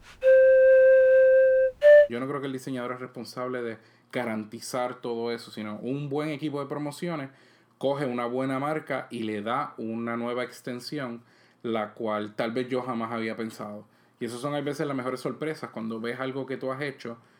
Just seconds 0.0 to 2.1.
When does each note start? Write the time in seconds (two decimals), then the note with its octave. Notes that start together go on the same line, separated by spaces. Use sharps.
0.23 C5
1.83 D5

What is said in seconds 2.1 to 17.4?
Yo no creo que el diseñador es responsable de garantizar todo eso, sino un buen equipo de promociones coge una buena marca y le da una nueva extensión, la cual tal vez yo jamás había pensado. Y eso son a veces las mejores sorpresas, cuando ves algo que tú has hecho